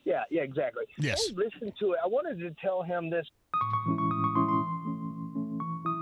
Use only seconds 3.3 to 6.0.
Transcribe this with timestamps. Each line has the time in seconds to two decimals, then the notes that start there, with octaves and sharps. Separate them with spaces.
3.54 D#6
3.61 A2 C#6
3.73 C#6
3.86 E3 G#3 C#4 E4
3.98 C#6
4.11 A2 D#6
4.24 C#6
4.35 E3 G#3 C#4 E4 C6
4.49 C6
4.61 E3
4.85 A3 C#4
5.11 E3
5.36 A3 C#4
5.60 E3 C#6
5.85 E4 D#6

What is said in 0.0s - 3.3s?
Yeah, yeah, exactly. Yes. Go listen to it. I wanted to tell him this.